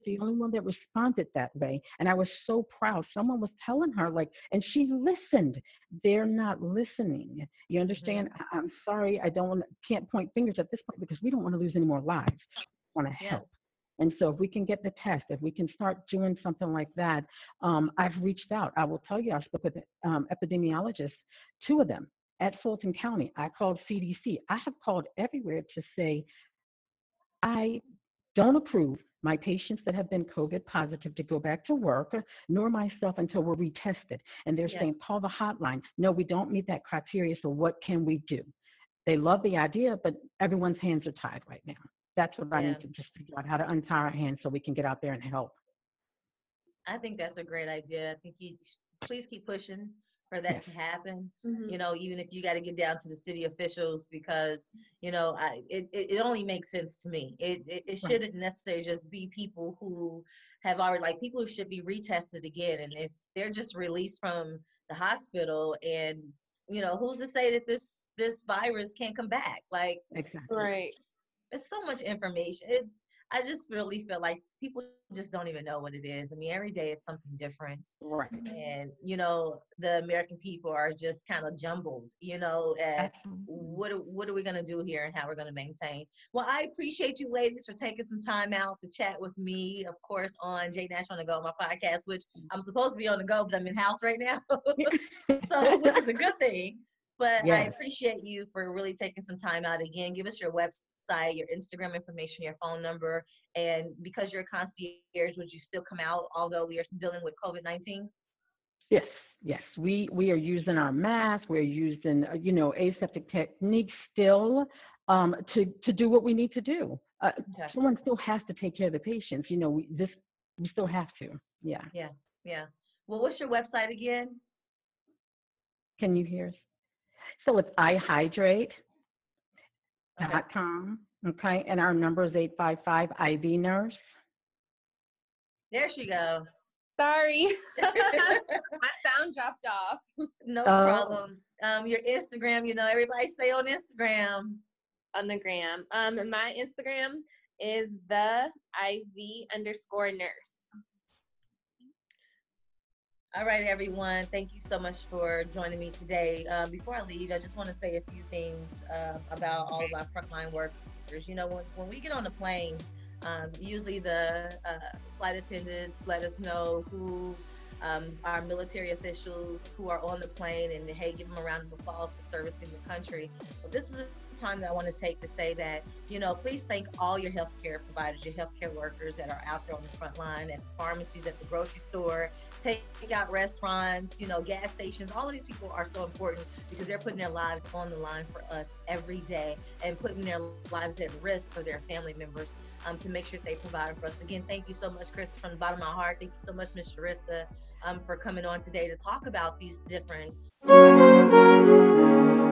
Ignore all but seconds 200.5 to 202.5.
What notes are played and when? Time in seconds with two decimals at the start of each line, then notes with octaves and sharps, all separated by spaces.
200.66 F#3 A#3 C#4 C#5
200.98 C5
201.31 F#3 A#3 C#4 A#4
201.63 G#4
201.95 D#3 A#3 C#4